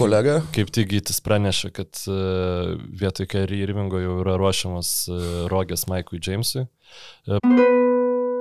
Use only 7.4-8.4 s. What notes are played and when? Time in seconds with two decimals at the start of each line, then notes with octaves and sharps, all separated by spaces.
7.43 B3
7.50 C5
7.57 B4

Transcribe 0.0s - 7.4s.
Kolega? Kaip tik Gytis pranešė, kad uh, vietoj Kerry Irvingo jau yra ruošiamas uh, rogės Maikui Jamesui uh,